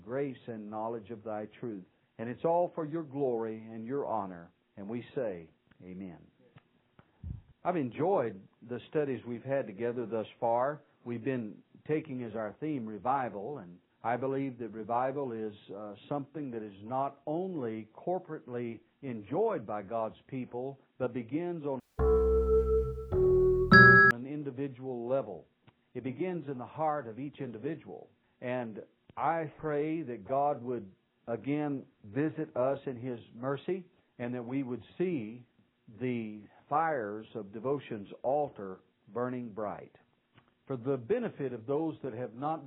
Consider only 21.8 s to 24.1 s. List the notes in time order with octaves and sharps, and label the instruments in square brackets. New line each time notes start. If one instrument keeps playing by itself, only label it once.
[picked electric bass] C2 [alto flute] A4
[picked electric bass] E1 [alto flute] F#4
[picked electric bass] B2 F#3 G#3 [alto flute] G4 [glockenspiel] E6 G#6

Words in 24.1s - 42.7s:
an individual level. It begins in the heart of each individual. And I pray that God would again visit us in His mercy and that we would see the fires of devotion's altar burning bright. For the benefit of those that have not